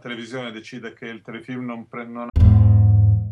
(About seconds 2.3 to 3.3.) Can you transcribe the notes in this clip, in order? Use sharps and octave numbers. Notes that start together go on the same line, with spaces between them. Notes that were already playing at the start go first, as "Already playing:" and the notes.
E2 G#2